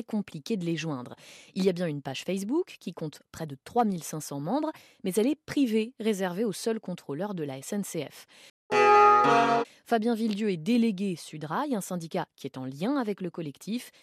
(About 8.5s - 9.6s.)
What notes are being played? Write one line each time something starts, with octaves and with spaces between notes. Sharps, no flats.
B2 G#4
C#3 A#3